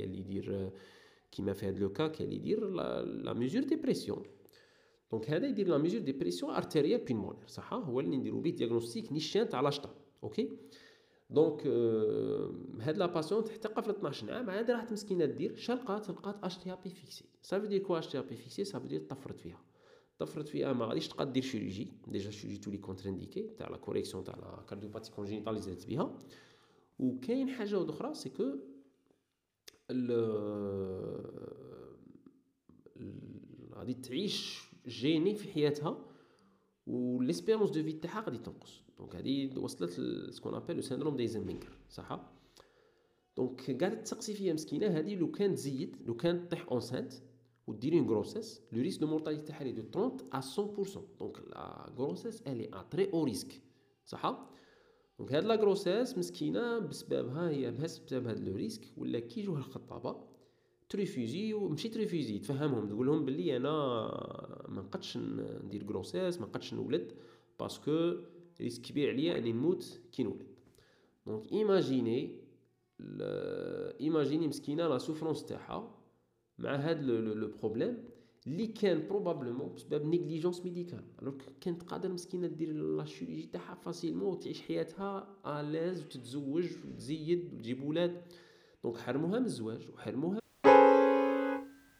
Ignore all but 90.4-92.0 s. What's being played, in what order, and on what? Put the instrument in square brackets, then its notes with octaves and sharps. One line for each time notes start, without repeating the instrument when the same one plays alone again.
[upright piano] C#4 G#4 A4 B4 C5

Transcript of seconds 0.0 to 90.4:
اللي يدير كيما في هذا le cas كاين اللي يدير la mesure des pressions donc هذا يدير la mesure des pressions artérielles pulmonaires صح؟ هو اللي نديرو به diagnostic نيشان تاع l'HTAP OK donc هاد la patiente حتى قفل 12 عام عاد راحت مسكينة دير شلقات لقات HTAP fixée ça veut dire quoi HTAP fixée ça veut dire طفرت فيها. طفرت فيها ما غاديش تقاد دير chirurgie déjà chirurgie تولي contre-indiquée تاع la correction تاع la cardiopathie congénitale اللي زادت بها. وكاين حاجة أخرى c'est que غادي تعيش gênée في حياتها و l'espérance de vie تاعها غادي تنقص. donc هادي وصلت ce qu'on appelle le syndrome d'Eisenmenger صح؟ donc قاعدة تسقسي فيا مسكينة هادي لو كان تزيد لو كان طيح enceinte وديري une grossesse le risque de mortalité تاعها de 30 à 100% donc la grossesse elle est à très haut risque صح؟ donc هاد la grossesse مسكينة بسببها هي بسبب هاد le risque ولا كي يجوها الخطابة. ت refuser ومشي ت refuser تفهمهم تقول لهم بلي أنا ما نقدش ندير grossesse ما نقدش نولد parce que risque كبير عليا أني نموت كي نولد. donc imaginez imaginez مسكينة la souffrance تاعها مع هاد le problème اللي كان probablement بسبب négligence médicale. alors كانت قادر مسكينة دير la chirurgie تاعها facilement وتعيش حياتها à l'aise وتتزوج وتزيد وتجيب ولاد. donc حرموها من الزواج وحرموها